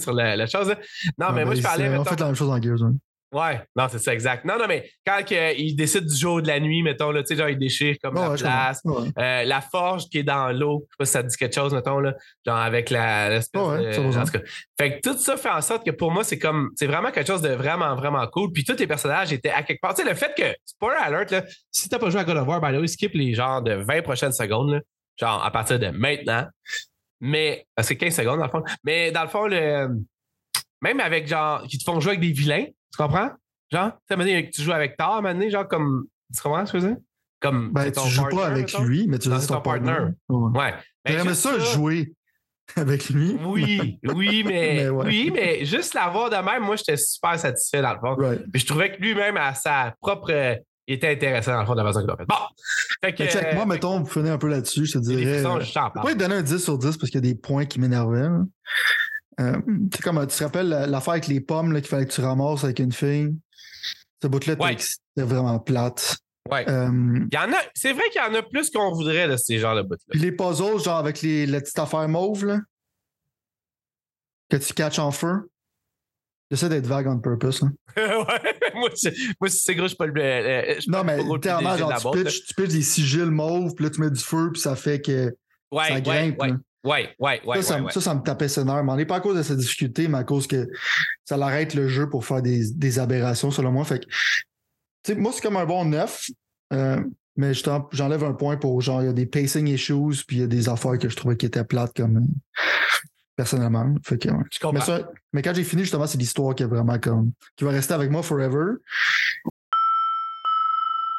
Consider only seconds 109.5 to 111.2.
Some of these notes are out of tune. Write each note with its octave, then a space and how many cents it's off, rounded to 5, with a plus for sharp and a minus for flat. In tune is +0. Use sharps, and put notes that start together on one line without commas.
E6 +15
E6 -15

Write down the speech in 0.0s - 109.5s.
sur la, la chose. Non, Ah, mais moi, ben, je parlais. mettons- fait la même chose en Gears. hein. Ouais, non, c'est ça, exact. Non, non, mais quand que, il décide du jour ou de la nuit, mettons, là, tu sais, genre, il déchire comme la place. Ouais. Euh, la forge qui est dans l'eau, je sais pas si ça te dit quelque chose, mettons, là, genre avec la, l'espèce Ouais, de- en tout cas. Fait que tout ça fait en sorte que pour moi, c'est comme, c'est vraiment quelque chose de vraiment, vraiment cool. Puis tous les personnages étaient à quelque part. Tu sais, le fait que, spoiler alert, là, si t'as pas joué à God of War, the way, skip les genres de 20 prochaines secondes, là, genre à partir de maintenant. Mais, que 15 secondes, dans le fond. Mais dans le fond, le, même avec genre, qui te font jouer avec des vilains, tu comprends? Genre, tu sais, tu joues avec Thor, donné, genre comme, tu comprends ce que je veux dire? Comme, Ben, tu joues partner, pas avec mettons. lui, mais tu c'est ton partner. Ouais. Ouais. Ben, J'aimerais juste ça jouer avec lui? Oui, oui, mais, Mais ouais. oui, mais juste l'avoir de même, moi, j'étais super satisfait dans le fond. Right. Puis je trouvais que lui-même, à sa propre. euh, il était intéressant dans le fond de la façon qu'il a fait. Bon! Fait que. Mais check, moi, euh, mettons, vous prenez un peu là-dessus, je te dirais. euh, je Je peux pas donner un 10 sur 10 parce qu'il y a des points qui m'énervaient. là. Euh, tu sais, comme tu te rappelles la- l'affaire avec les pommes là, qu'il fallait que tu ramasses avec une fille? Ce bout-là, Ouais. c'était vraiment plate. Ouais. Euh, Il y en a, c'est vrai qu'il y en a plus qu'on voudrait de ces genres de bouts-là. puis les puzzles, genre avec les, la petite affaire mauve, là, que tu catches en feu. J'essaie d'être vague on purpose. hein. ouais, moi, c'est, moi, c'est gros, je suis pas le. euh, Non, mais littéralement, genre, tu pitches, tu pitches des sigils mauves, puis là, tu mets du feu, puis ça fait que Ouais, ça grimpe. ouais. Ouais, ouais, ouais, ça, ça, ouais, me- ouais. ça, ça me tapait nerfs. Mais on n'est pas à cause de cette difficulté, mais à cause que ça l'arrête le jeu pour faire des, des aberrations, selon moi. Fait que, moi, c'est comme un bon 9, euh, mais j'enlève un point pour genre, il y a des pacing issues, puis il y a des affaires que je trouvais qui étaient plates comme euh, personnellement. Fait que, ouais. Je comprends. mais, ça- mais quand j'ai fini, justement, c'est l'histoire qui est vraiment comme qui va rester avec moi forever.